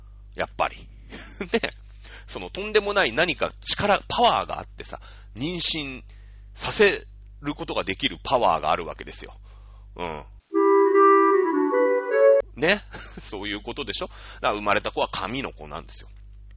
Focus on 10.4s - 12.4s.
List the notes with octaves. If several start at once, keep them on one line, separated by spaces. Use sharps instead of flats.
E4 G4
F#4
E4 G4
F#4
E4
D4 F#4
G4 B4
B4
A4 C#5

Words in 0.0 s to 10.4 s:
やっぱり。ね、そのとんでもない何か力、パワーがあってさ、妊娠させることができるパワーがあるわけですよ。うん。